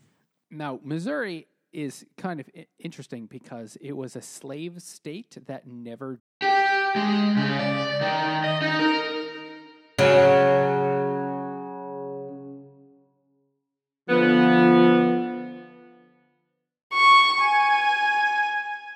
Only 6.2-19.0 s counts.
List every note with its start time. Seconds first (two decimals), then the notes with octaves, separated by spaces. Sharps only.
6.42 G4
6.96 G#3
7.37 C#3
7.59 D5
8.01 D#3
8.44 D#5
8.62 D#4
8.79 A#4
9.99 C#3 F#3
14.09 D3 F3 B3
16.94 C#6
17.42 G#5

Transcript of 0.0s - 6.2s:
now, Missouri is kind of i- interesting because it was a slave state that never